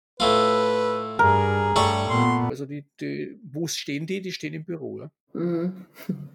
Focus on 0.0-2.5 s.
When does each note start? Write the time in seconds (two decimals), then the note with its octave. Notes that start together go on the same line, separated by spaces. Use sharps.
0.20 A2 A3 F4 B4
1.19 G2 G#4 A#4
1.76 G2 G3 A3 C#5 C#6
2.10 A#2 B3 C6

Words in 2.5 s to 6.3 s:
Also die, die wo stehen die? Die stehen im Büro. Ja. Mhm.